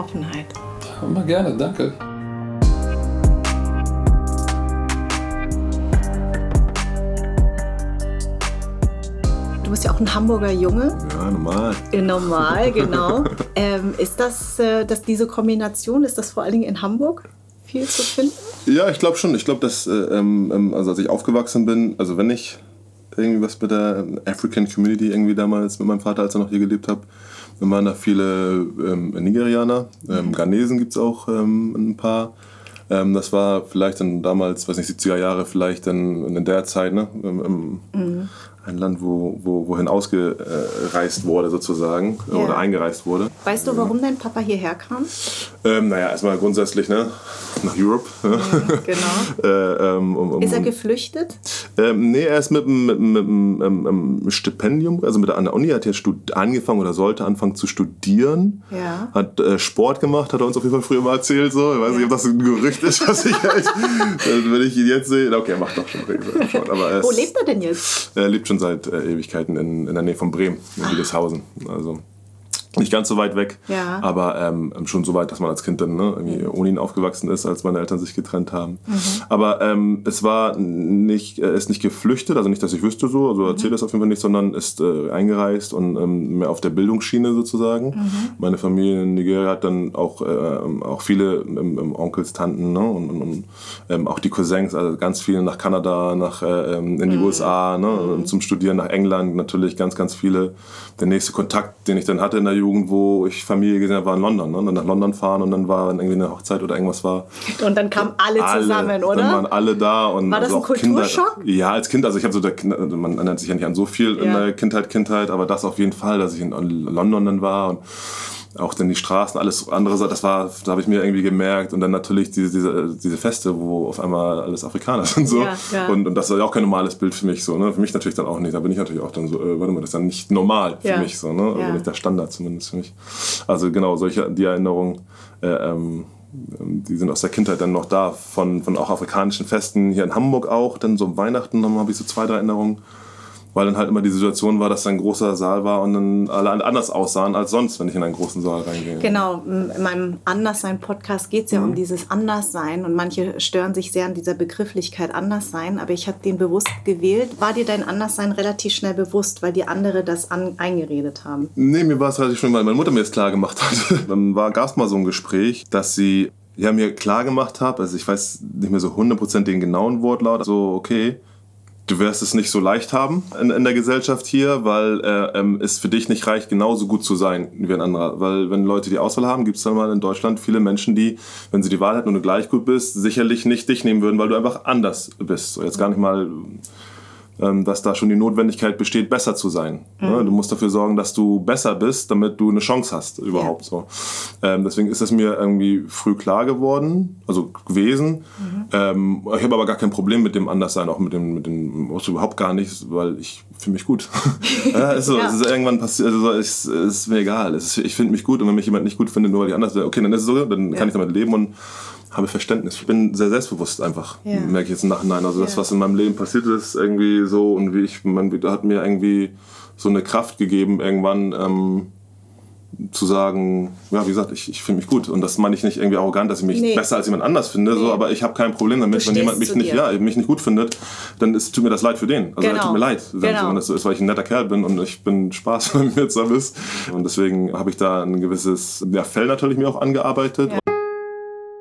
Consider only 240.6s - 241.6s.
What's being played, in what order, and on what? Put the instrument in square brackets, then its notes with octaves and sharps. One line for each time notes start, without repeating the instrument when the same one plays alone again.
[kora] G#4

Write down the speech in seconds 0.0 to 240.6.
Offenheit. Immer gerne, danke. Du bist ja auch ein Hamburger Junge. Ja, normal. Äh, normal, genau. ähm, ist das, äh, dass diese Kombination, ist das vor allen Dingen in Hamburg? viel zu finden? Ja, ich glaube schon. Ich glaube, dass, äh, ähm, ähm, also als ich aufgewachsen bin, also wenn ich irgendwie was mit der African Community irgendwie damals mit meinem Vater, als er noch hier gelebt hat, dann waren da viele ähm, Nigerianer, ähm, Ghanesen gibt es auch ähm, ein paar. Ähm, das war vielleicht dann damals, weiß nicht, 70er Jahre, vielleicht dann in der Zeit, ne? Mhm ein Land, wo, wo, wohin ausgereist wurde sozusagen ja. oder eingereist wurde. Weißt du, warum dein Papa hierher kam? Ähm, naja, erstmal grundsätzlich ne, nach Europe. Ja, genau. äh, ähm, um, um, ist er geflüchtet? Ähm, nee, er ist mit, mit, mit, mit einem Stipendium, also mit der, an der Uni hat er angefangen oder sollte anfangen zu studieren. Ja. Hat äh, Sport gemacht, hat er uns auf jeden Fall früher mal erzählt. So. Ich weiß ja. nicht, ob das ein Gerücht ist, was ich halt, wenn ich ihn jetzt sehe. Okay, er macht doch schon Sport. Aber Wo lebt er denn jetzt? Er lebt schon schon seit äh, Ewigkeiten in, in der Nähe von Bremen, in. Wieleshausen. Also nicht ganz so weit weg, ja. aber ähm, schon so weit, dass man als Kind dann ne, irgendwie ohne ihn aufgewachsen ist, als meine Eltern sich getrennt haben. Mhm. Aber ähm, es war nicht, er ist nicht geflüchtet, also nicht, dass ich wüsste so, also erzählt mhm. das auf jeden Fall nicht, sondern ist äh, eingereist und ähm, mehr auf der Bildungsschiene sozusagen. Mhm. Meine Familie in Nigeria hat dann auch, äh, auch viele ähm, ähm, Onkels, Tanten ne, und, und, und ähm, auch die Cousins, also ganz viele nach Kanada, nach äh, ähm, in die mhm. USA, ne, mhm. zum Studieren nach England natürlich ganz, ganz viele. Der nächste Kontakt, den ich dann hatte in der Jugend, Jugend, wo ich Familie gesehen habe, war in London. Ne? Dann nach London fahren und dann war irgendwie eine Hochzeit oder irgendwas war. Und dann kamen alle, alle zusammen, oder? Dann waren alle da. Und war das also ein Kulturschock? Kinder, ja, als Kind. Also ich habe so, der, also man erinnert sich ja nicht an so viel ja. in der Kindheit, Kindheit, aber das auf jeden Fall, dass ich in London dann war und auch dann die Straßen, alles andere, das war, da habe ich mir irgendwie gemerkt und dann natürlich diese, diese, diese Feste, wo auf einmal alles Afrikaner sind so ja, ja. Und, und das war ja auch kein normales Bild für mich so, ne? für mich natürlich dann auch nicht, da bin ich natürlich auch dann so, äh, warte mal, das ist dann nicht normal für ja. mich so, ne? also nicht der Standard zumindest für mich. Also genau, solche, die Erinnerungen, äh, ähm, die sind aus der Kindheit dann noch da, von, von auch afrikanischen Festen, hier in Hamburg auch, dann so um Weihnachten habe ich so zwei, drei Erinnerungen, weil dann halt immer die Situation war, dass ein großer Saal war und dann alle anders aussahen als sonst, wenn ich in einen großen Saal reingehe. Genau, in meinem Anderssein-Podcast geht es ja mhm. um dieses Anderssein und manche stören sich sehr an dieser Begrifflichkeit Anderssein, aber ich habe den bewusst gewählt. War dir dein Anderssein relativ schnell bewusst, weil die andere das eingeredet haben? Nee, mir war es relativ schnell, weil meine Mutter mir das klar gemacht hat. dann gab es mal so ein Gespräch, dass sie ja, mir klar gemacht hat, also ich weiß nicht mehr so 100% den genauen Wortlaut, so okay, du wirst es nicht so leicht haben in, in der Gesellschaft hier, weil äh, ähm, es für dich nicht reicht, genauso gut zu sein wie ein anderer. Weil wenn Leute die Auswahl haben, gibt es dann mal in Deutschland viele Menschen, die, wenn sie die Wahl hätten und du gleich gut bist, sicherlich nicht dich nehmen würden, weil du einfach anders bist. So, jetzt gar nicht mal dass da schon die Notwendigkeit besteht, besser zu sein. Mhm. Du musst dafür sorgen, dass du besser bist, damit du eine Chance hast überhaupt. Ja. So. Ähm, deswegen ist es mir irgendwie früh klar geworden, also gewesen. Mhm. Ähm, ich habe aber gar kein Problem mit dem Anderssein, auch mit dem, mit dem also überhaupt gar nicht, weil ich fühle mich gut. ja, ist so, ja. Es ist irgendwann passiert, also es ist, ist mir egal. Ist, ich finde mich gut und wenn mich jemand nicht gut findet, nur weil ich anders bin, okay, dann ist es so, dann kann ich damit leben und habe Verständnis. Ich bin sehr selbstbewusst einfach, ja. merke ich jetzt im Nachhinein. Also das, was in meinem Leben passiert ist, irgendwie so und wie ich, man hat mir irgendwie so eine Kraft gegeben, irgendwann ähm, zu sagen, ja, wie gesagt, ich, ich finde mich gut. Und das meine ich nicht irgendwie arrogant, dass ich mich nee. besser als jemand anders finde, nee. so, aber ich habe kein Problem damit, wenn jemand mich nicht, ja, mich nicht gut findet, dann ist, tut mir das leid für den. Also genau. tut mir leid, genau. wenn das so ist, weil ich ein netter Kerl bin und ich bin Spaß, wenn mir jetzt da bist. Und deswegen habe ich da ein gewisses ja, Fell natürlich mir auch angearbeitet ja.